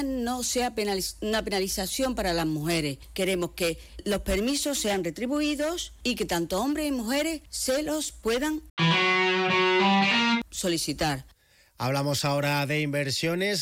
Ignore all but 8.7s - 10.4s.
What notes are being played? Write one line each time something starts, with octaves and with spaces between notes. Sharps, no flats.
E3
F#3
F#3
G3
G3
A#3